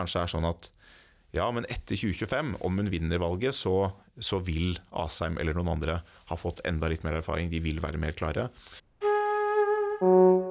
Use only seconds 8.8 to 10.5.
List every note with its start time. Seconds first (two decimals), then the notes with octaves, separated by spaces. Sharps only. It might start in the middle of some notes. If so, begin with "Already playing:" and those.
9.02 G#4
10.02 F#3